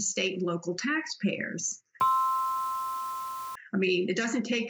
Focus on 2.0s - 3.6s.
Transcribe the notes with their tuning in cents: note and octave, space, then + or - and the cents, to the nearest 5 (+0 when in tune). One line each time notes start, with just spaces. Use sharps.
C6 +0 E6 +0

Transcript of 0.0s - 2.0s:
state and local taxpayers.